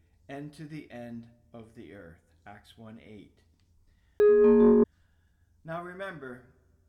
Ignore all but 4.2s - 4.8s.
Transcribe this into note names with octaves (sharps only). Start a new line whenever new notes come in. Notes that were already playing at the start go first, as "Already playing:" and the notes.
Already playing: G#4
A#3
A#3
F#4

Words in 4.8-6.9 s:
Now remember,